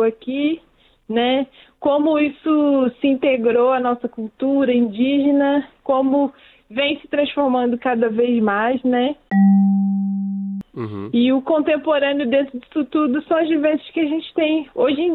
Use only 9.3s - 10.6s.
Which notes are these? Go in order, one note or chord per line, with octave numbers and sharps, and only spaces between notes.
G3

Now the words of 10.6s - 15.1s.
Uhum. E o contemporâneo dentro disso tudo são as vivências que a gente tem hoje em